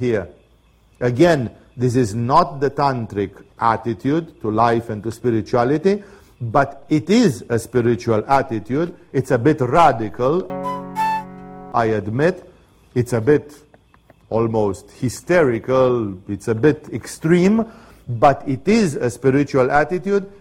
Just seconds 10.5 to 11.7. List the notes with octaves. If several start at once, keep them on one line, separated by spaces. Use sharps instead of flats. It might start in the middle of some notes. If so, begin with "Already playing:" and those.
Already playing: C#3 F#3 C#4 F#4
B5
A5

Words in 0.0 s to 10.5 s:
here. Again, this is not the tantric attitude to life and to spirituality, but it is a spiritual attitude. It's a bit radical,